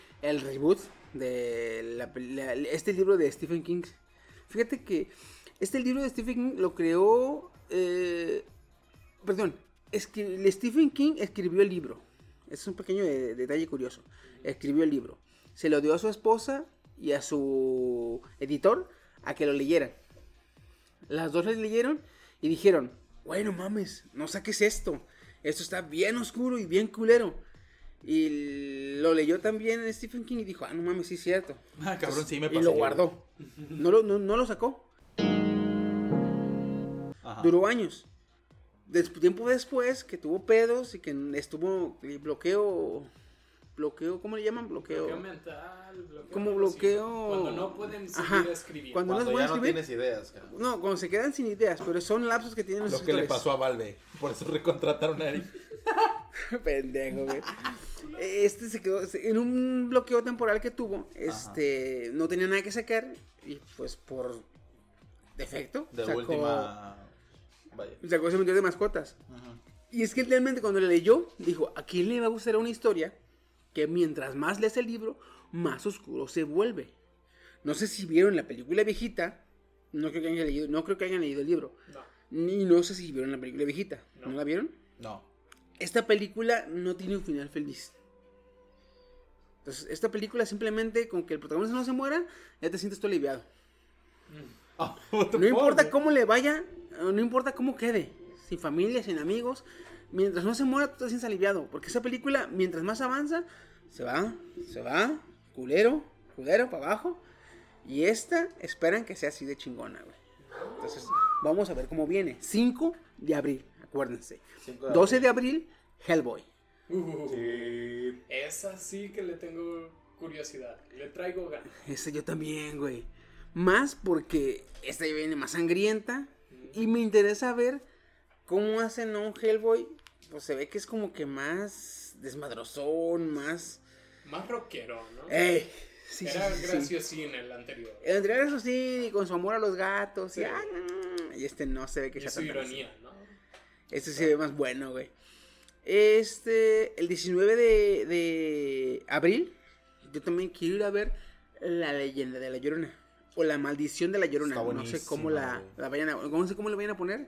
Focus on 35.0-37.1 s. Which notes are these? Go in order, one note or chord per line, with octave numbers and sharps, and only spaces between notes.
G2 D#3 F#3 G#3 A#3
C#3 F3 A#3 C#4